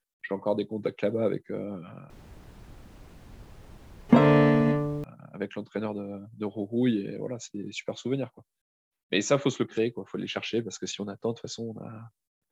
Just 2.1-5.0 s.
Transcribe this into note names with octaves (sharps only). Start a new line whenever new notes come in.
D3 A#3 C5 E5